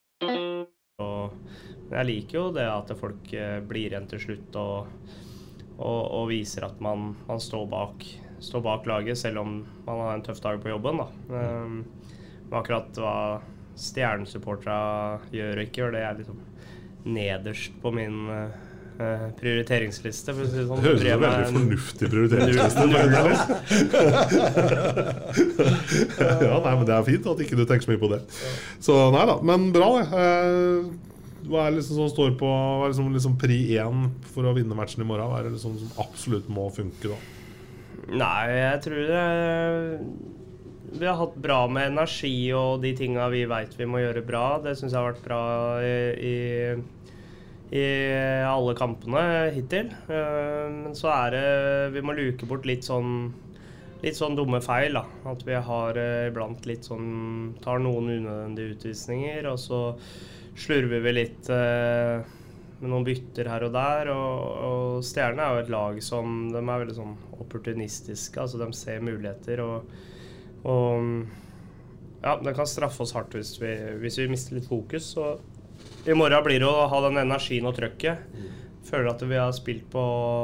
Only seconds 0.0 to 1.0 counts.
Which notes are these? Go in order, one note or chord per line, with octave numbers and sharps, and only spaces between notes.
F3
B3
F3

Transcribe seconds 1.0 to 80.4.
Og, jeg liker jo det at folk eh, blir igjen til slutt og, og, og viser at man, man står, bak, står bak laget, selv om man har en tøff dag på jobben. Da. Um, akkurat hva stjernesupporterne gjør og ikke gjør, det er liksom nederst på min eh, prioriteringsliste. For å si sånn. Det høres ut som en veldig fornuftig prioriteringsliste. ja, nei, men Det er fint at ikke du tenker så mye på det. Så nei da, men bra, det. Eh, Hva er det liksom som står på Hva er liksom, liksom pri én for å vinne matchen i morgen? Hva er det liksom som absolutt må funke da? Nei, jeg tror det Vi har hatt bra med energi og de tinga vi veit vi må gjøre bra. Det syns jeg har vært bra i, i, i alle kampene hittil. Eh, Men så er det Vi må luke bort litt sånn Litt sånn dumme feil. da At vi har eh, iblant litt sånn Tar noen unødvendige utvisninger, og så slurver vi litt eh, med noen bytter her og der. Og, og Stjerne er jo et lag som de er veldig sånn opportunistiske. altså De ser muligheter. Og, og ja, det kan straffe oss hardt hvis vi, hvis vi mister litt fokus. Så i morgen blir det å ha den energien og trøkket. føler at vi har spilt på